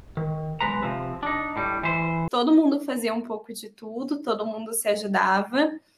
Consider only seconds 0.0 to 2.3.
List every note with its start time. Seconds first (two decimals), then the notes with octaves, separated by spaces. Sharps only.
0.17 D#3
0.61 B1 F#2 G#3 B4 A#5
0.83 C3 F3 C4
1.23 D4 D#4
1.56 A2 G3
1.83 E3 C5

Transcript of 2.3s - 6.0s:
todo mundo fazia um pouco de tudo, todo mundo se ajudava